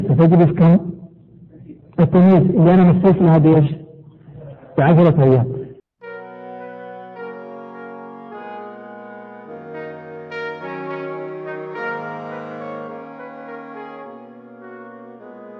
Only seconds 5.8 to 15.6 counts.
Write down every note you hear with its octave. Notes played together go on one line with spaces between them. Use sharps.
B2 F#3 B3 A#4
B4
C#3 F#3 A#3 C#4 A#4
A#4
A#2 G#3 B3 G#4
F#2 D#3 A#3
D#4
A#4
D#3 F#3 C#4
C#4
D#4
G#2 D#3 A#3 A#4
B4
C#5
D#3 A#3 C#4
B4
A#4
G#4
B2 A#3 C#4
F#4
A#2 G#3 B3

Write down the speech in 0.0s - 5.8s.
ستجلس كم؟ التمييز. اللي أنا مثلت لها بإيش؟ بعشرة أيام.